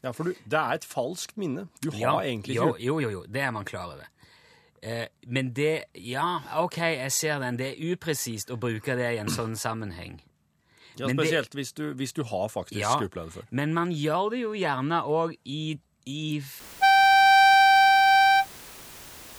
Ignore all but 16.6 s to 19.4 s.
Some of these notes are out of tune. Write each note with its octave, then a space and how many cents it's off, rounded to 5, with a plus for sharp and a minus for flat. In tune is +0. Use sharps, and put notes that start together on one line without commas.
G5 -10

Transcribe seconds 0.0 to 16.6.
Ja, for du, det er et falskt minne. Du har Ja, egentlig jo, ikke jo, jo, jo, det er man klar over. Eh, men det Ja, OK, jeg ser den. Det er upresist å bruke det i en sånn sammenheng. Ja, men det- Spesielt hvis, du, hvis du har faktisk Ja, opplevd det før. men man gjør det jo gjerne òg i, i,